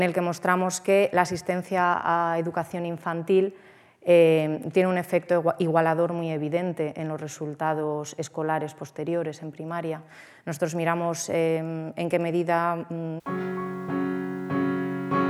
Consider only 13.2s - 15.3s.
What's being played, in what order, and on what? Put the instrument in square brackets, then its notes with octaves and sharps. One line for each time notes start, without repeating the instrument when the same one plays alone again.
[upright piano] C#3 F#3 C#4 C#6
C#6
C#3 F#3 C#4
C#3 F#3 C#4
C#3 F#3 C#4 C#6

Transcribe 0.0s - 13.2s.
el que mostramos que la asistencia a educación infantil tiene un efecto igualador muy evidente en los resultados escolares posteriores en primaria. Nosotros miramos en qué medida mm,